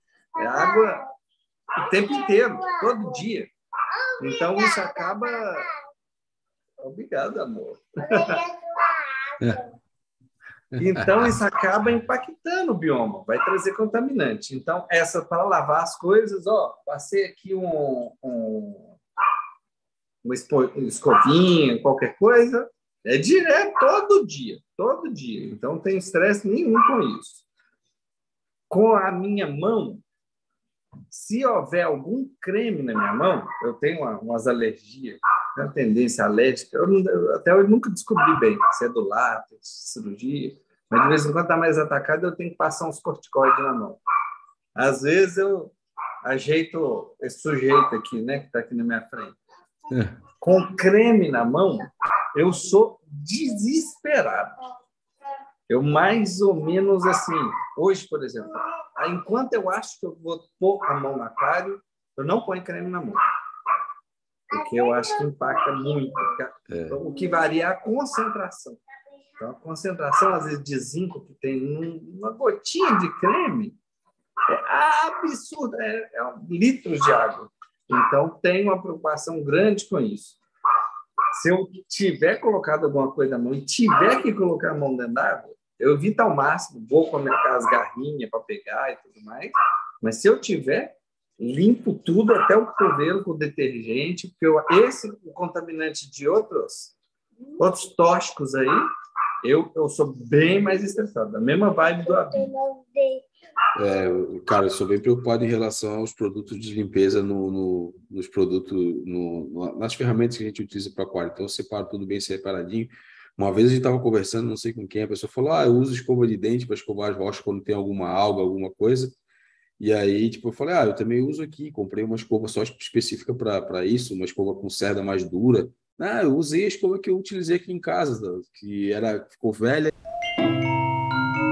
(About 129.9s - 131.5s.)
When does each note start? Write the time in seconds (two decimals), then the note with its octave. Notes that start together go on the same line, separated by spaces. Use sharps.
130.05 E5 F5
130.22 C7 F7 G7
130.38 A2 C3 C4 E4
130.62 A#5 C#7
131.11 D3 C4 B5 F6
131.34 D#4 C#5 B5 C#7 E7